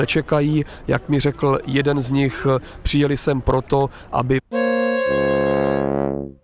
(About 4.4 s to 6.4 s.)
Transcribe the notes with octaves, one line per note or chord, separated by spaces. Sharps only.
A#3 C5 C#5
C#2